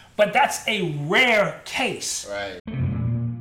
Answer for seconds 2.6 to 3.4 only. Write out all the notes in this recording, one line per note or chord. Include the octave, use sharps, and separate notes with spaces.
A3
C3
F2
G#3
A#2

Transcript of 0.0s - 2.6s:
But that's a rare case. Right.